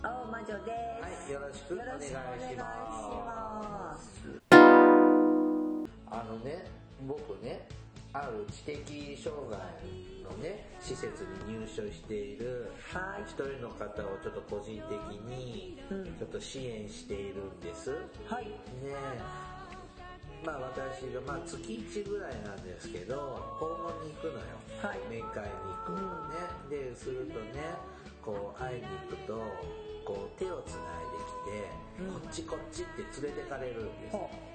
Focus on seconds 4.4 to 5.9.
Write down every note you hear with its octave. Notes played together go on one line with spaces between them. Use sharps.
G3 B3 D#4 F4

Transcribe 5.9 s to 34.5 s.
あのね、僕ね、ある知的障害のね、施設に入所しているはい一人の方をちょっと個人的にうんちょっと支援しているんです。ねはい。え まあ私が、まあ月1ぐらいなんですけど、訪問に行くのよ。はい面会に行くのね。で、するとね、こう会いに行くと、こう手をつないできて、うんこっちこっちって連れてかれるんですほ。